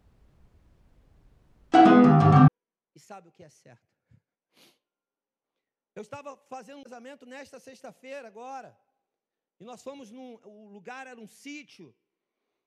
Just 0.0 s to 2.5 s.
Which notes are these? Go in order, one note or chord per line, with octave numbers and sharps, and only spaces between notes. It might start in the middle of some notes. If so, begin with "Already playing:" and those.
E4 F#5
G#3 B3
D#2
D#2 G#2
D3 C4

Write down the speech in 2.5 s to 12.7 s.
e sabe o que é certo. Eu estava fazendo um casamento nesta sexta-feira agora, e nós fomos num, o lugar era um sítio,